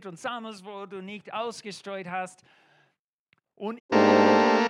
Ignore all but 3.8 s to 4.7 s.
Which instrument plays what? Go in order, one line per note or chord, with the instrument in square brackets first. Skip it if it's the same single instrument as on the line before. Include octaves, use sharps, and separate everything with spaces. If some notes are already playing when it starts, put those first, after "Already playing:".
[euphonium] G#2 [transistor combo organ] A3 A#3 [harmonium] D4 G4 C5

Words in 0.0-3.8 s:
und sammelst, wo du nicht ausgestreut hast. Und